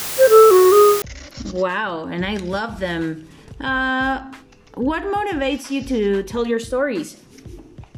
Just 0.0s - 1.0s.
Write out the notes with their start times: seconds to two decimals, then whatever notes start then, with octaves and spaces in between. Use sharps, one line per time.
0.18 C5
0.29 A4
0.51 F#4
0.72 G#4